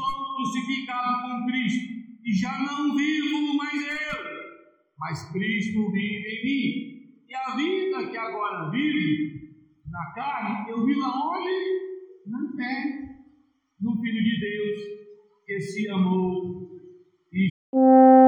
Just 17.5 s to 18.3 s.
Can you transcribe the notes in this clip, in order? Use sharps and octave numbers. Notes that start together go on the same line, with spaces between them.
C4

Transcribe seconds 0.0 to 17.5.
crucificado com Cristo e já não vivo mais eu, mas Cristo vive em mim. E a vida que agora vive na carne, eu vivo aonde? Na fé, no Filho de Deus que se amou e